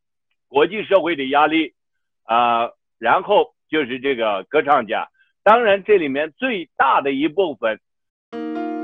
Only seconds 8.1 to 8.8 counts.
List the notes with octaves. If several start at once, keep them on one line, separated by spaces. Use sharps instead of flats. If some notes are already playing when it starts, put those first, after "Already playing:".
A#3 D#4
F4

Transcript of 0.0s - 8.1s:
国际社会的压力，啊，然后就是这个歌唱家。当然，这里面最大的一部分，